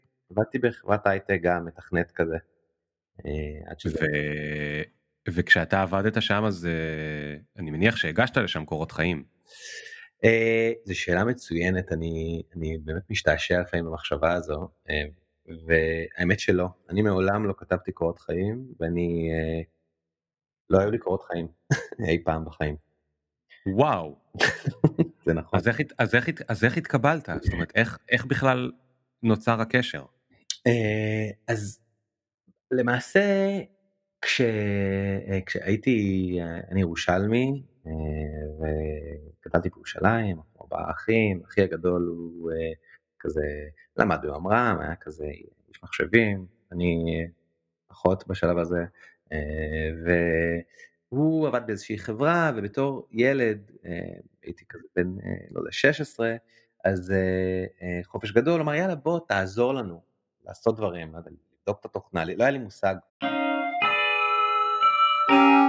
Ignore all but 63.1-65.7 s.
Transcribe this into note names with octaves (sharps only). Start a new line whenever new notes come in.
C#4 D#4 F5
G#4 B4 D5 E6
D5
C#4 G4 A#4 F5 G#5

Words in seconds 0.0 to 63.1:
עבדתי בחברת הייטק גם, מתכנת כזה. וכשאתה עבדת שם אז אני מניח שהגשת לשם קורות חיים. זו שאלה מצוינת, אני, אני באמת משתעשע לפעמים במחשבה הזו, והאמת שלא, אני מעולם לא כתבתי קורות חיים ואני לא היו לי קורות חיים אי פעם בחיים. וואו. זה נכון. אז איך, אז איך, אז איך התקבלת? זאת אומרת, איך, איך בכלל נוצר הקשר? אז למעשה כש, כשהייתי, אני ירושלמי וגדלתי בירושלים, ארבעה אחים, אחי הגדול הוא כזה למד בממר"ם, היה כזה איש מחשבים, אני אחות בשלב הזה. והוא עבד באיזושהי חברה ובתור ילד הייתי כזה בן לא יודע 16 אז חופש גדול אמר יאללה בוא תעזור לנו לעשות דברים, לבדוק את התוכנה, לא היה לי מושג